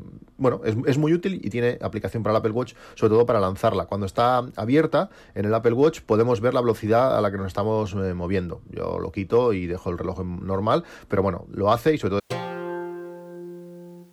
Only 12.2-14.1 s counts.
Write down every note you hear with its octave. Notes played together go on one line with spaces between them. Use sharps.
F3 G4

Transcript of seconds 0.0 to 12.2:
bueno, es, es muy útil y tiene aplicación para el Apple Watch, sobre todo para lanzarla. Cuando está abierta en el Apple Watch, podemos ver la velocidad a la que nos estamos eh, moviendo. Yo lo quito y dejo el reloj normal, pero bueno, lo hace y sobre todo